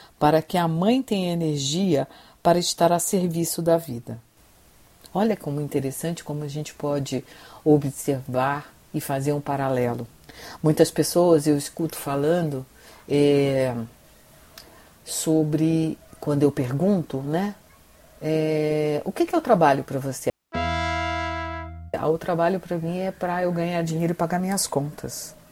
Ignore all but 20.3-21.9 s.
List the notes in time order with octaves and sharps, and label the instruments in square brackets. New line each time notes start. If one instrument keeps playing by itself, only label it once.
[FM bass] E2 [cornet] E4 [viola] F5